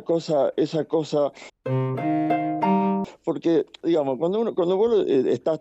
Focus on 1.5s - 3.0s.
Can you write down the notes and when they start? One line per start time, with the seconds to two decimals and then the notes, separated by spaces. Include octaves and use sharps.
1.66 C3 C5
1.97 D#3 C5 F5
2.30 C5 F5
2.61 G3 F5 A#5